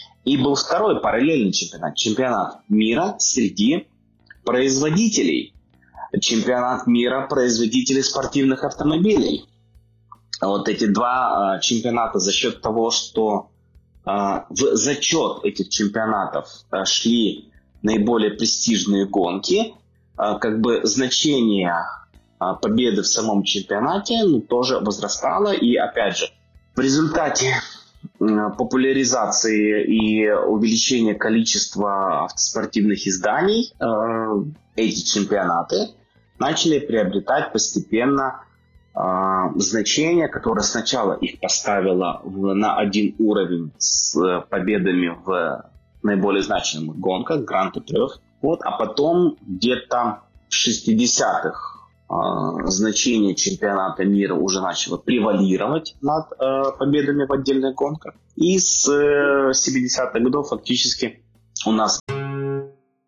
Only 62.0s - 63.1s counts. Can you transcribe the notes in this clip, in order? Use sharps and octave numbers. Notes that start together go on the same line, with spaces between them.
C#3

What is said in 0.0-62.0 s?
И был второй параллельный чемпионат. Чемпионат мира среди производителей. Чемпионат мира производителей спортивных автомобилей. Вот эти два э, чемпионата за счет того, что э, в зачет этих чемпионатов э, шли наиболее престижные гонки, э, как бы значение э, победы в самом чемпионате ну, тоже возрастало. И опять же, в результате популяризации и увеличения количества автоспортивных изданий э, эти чемпионаты начали приобретать постепенно э, значение, которое сначала их поставило в, на один уровень с победами в наиболее значимых гонках, Гранд Трех, вот, а потом где-то в 60-х а, значение чемпионата мира уже начало превалировать над э, победами в отдельных гонках. И с э, 70-х годов фактически у нас